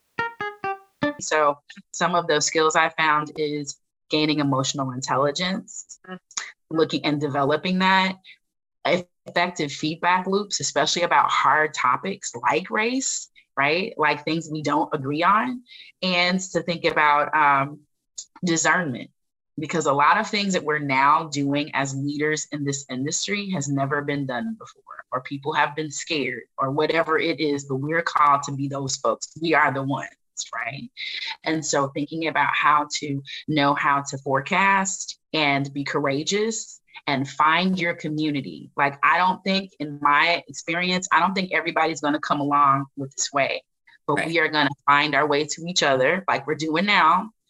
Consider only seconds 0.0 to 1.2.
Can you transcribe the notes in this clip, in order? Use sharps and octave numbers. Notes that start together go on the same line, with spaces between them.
A#4
G#4
G4
D4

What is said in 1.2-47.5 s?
So some of those skills I found is gaining emotional intelligence, mm-hmm. looking and developing that, effective feedback loops, especially about hard topics like race, right? Like things we don't agree on, and to think about um, discernment because a lot of things that we're now doing as leaders in this industry has never been done before, or people have been scared, or whatever it is, but we're called to be those folks. We are the ones, right? And so thinking about how to know how to forecast and be courageous and find your community. Like, I don't think, in my experience, I don't think everybody's going to come along with this way, but right. we are going to find our way to each other, like we're doing now,